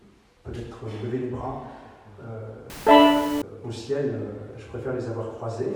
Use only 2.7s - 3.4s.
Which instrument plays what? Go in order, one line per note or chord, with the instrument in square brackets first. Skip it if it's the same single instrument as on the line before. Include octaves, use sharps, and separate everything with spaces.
[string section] D4 [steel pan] A4 E5 B5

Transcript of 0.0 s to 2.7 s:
peut-être lever les bras euh,